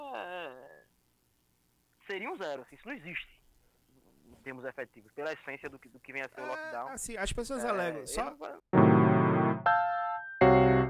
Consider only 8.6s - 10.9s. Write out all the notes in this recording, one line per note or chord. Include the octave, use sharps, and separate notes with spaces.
A2 C3 D#3 F#3
F5 A5 E6 G6
C2 C3 F#4 C#5 F5 C7